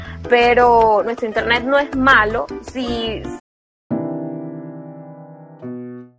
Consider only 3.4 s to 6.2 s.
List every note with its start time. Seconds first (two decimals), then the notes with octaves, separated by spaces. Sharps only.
3.91 C3 D#3 E3 D4 E4
5.62 B2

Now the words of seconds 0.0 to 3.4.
Pero nuestro internet no es malo si,